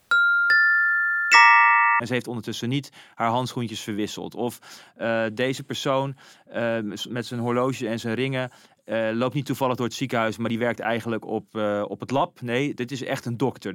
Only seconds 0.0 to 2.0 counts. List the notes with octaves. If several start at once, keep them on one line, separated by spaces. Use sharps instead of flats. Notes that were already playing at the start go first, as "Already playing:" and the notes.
F6
A6
A#5 D6 A#6 B6 C#7 E7